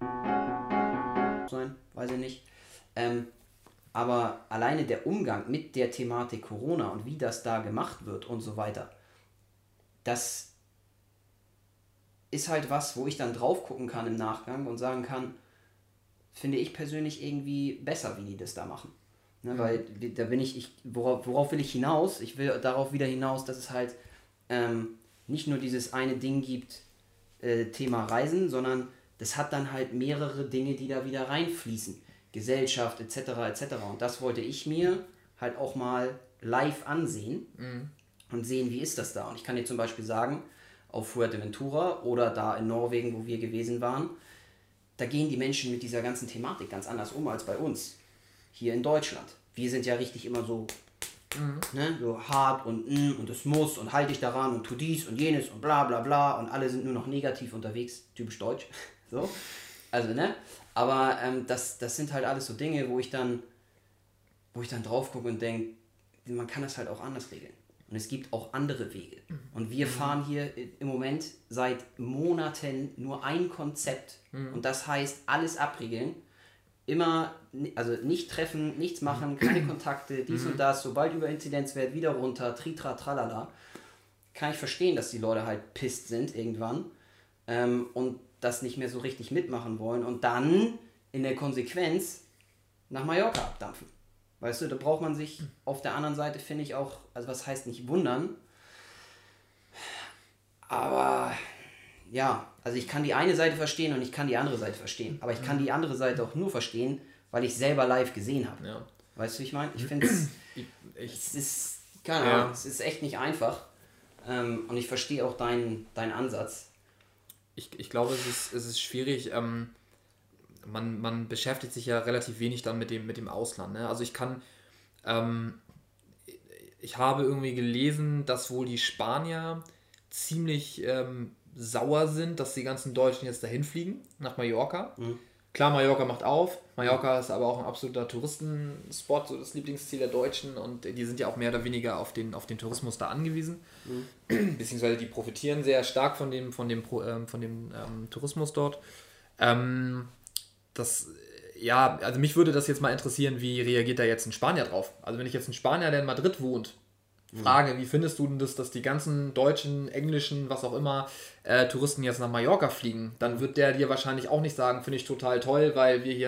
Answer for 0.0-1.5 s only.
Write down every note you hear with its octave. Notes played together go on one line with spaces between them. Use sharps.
B2
G#3 C#4 F#4
B2
G#3 C#4 F#4
B2
G#3 C#4 F#4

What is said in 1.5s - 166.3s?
sein, weiß ich nicht. Ähm, aber alleine der Umgang mit der Thematik Corona und wie das da gemacht wird und so weiter, das ist halt was, wo ich dann drauf gucken kann im Nachgang und sagen kann, finde ich persönlich irgendwie besser, wie die das da machen. Ne, mhm. Weil da bin ich, ich worauf, worauf will ich hinaus? Ich will darauf wieder hinaus, dass es halt ähm, nicht nur dieses eine Ding gibt, äh, Thema Reisen, sondern das hat dann halt mehrere Dinge, die da wieder reinfließen. Gesellschaft etc. etc. Und das wollte ich mir halt auch mal live ansehen mhm. und sehen, wie ist das da. Und ich kann dir zum Beispiel sagen, auf Fuerteventura oder da in Norwegen, wo wir gewesen waren, da gehen die Menschen mit dieser ganzen Thematik ganz anders um als bei uns hier in Deutschland. Wir sind ja richtig immer so, mhm. ne, so hart und mm, und es muss und halte dich daran und tu dies und jenes und bla bla bla und alle sind nur noch negativ unterwegs, typisch deutsch. so. Also, ne? Aber ähm, das, das sind halt alles so Dinge, wo ich dann, wo ich dann drauf gucke und denke, man kann das halt auch anders regeln. Und es gibt auch andere Wege. Mhm. Und wir mhm. fahren hier im Moment seit Monaten nur ein Konzept. Mhm. Und das heißt, alles abriegeln. Immer, also nicht treffen, nichts machen, keine Kontakte, dies und das, sobald über Inzidenzwert wieder runter, tritra, tralala. Kann ich verstehen, dass die Leute halt pisst sind irgendwann ähm, und das nicht mehr so richtig mitmachen wollen und dann in der Konsequenz nach Mallorca abdampfen. Weißt du, da braucht man sich auf der anderen Seite, finde ich auch, also was heißt nicht wundern, aber ja, also ich kann die eine Seite verstehen und ich kann die andere Seite verstehen. Aber ich kann die andere Seite auch nur verstehen, weil ich selber live gesehen habe. Ja. Weißt du, wie ich meine? Ich finde es. Es ist. Keine Ahnung, ja. es ist echt nicht einfach. Ähm, und ich verstehe auch deinen, deinen Ansatz. Ich, ich glaube, es ist, es ist schwierig. Ähm, man, man beschäftigt sich ja relativ wenig dann mit dem, mit dem Ausland. Ne? Also ich kann, ähm, ich habe irgendwie gelesen, dass wohl die Spanier ziemlich ähm, sauer sind, dass die ganzen Deutschen jetzt dahin fliegen, nach Mallorca. Mhm. Klar, Mallorca macht auf. Mallorca ist aber auch ein absoluter Touristenspot, so das Lieblingsziel der Deutschen und die sind ja auch mehr oder weniger auf den, auf den Tourismus da angewiesen. Mhm. Beziehungsweise die profitieren sehr stark von dem, von dem, ähm, von dem ähm, Tourismus dort. Ähm, das, ja, also mich würde das jetzt mal interessieren, wie reagiert da jetzt ein Spanier drauf? Also wenn ich jetzt ein Spanier, der in Madrid wohnt, Frage, wie findest du denn das, dass die ganzen deutschen, englischen, was auch immer, äh, Touristen jetzt nach Mallorca fliegen? Dann wird der dir wahrscheinlich auch nicht sagen, finde ich total toll, weil wir hier